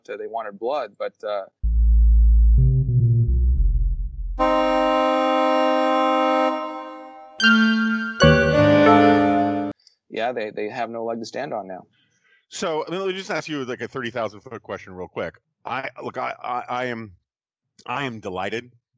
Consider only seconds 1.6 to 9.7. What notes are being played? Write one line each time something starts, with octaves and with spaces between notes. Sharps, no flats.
A1
C3
B2
A#2
B1
F1
C4 D#4
A3 F6 G6
D#2 G4 B4 C#5 F#6
G#2 G#3 D4 D5
A4 F5